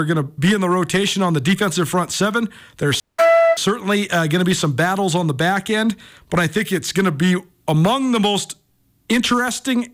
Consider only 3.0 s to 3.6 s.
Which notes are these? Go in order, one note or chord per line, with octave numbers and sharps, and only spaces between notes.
E5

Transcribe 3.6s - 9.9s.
certainly uh, going to be some battles on the back end, but I think it's going to be among the most interesting